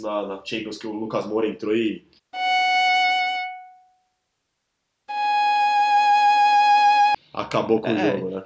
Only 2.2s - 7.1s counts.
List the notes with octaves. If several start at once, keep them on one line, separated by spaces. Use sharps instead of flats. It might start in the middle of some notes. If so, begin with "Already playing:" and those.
F#5
G#5